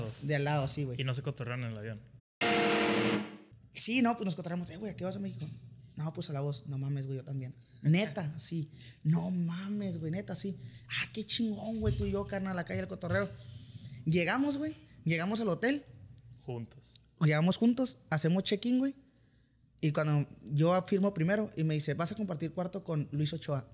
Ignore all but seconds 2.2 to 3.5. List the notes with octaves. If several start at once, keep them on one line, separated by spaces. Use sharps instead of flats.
G#3 A3 D#4 F4 A#4 F5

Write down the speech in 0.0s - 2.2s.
güey. De al lado, sí, güey. Y no se cotorrearon en el avión.